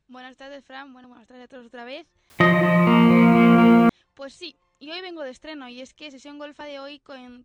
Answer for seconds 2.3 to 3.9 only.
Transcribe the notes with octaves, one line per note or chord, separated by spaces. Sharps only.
F3 D#5
F3
A#3
F3
A#3
A#3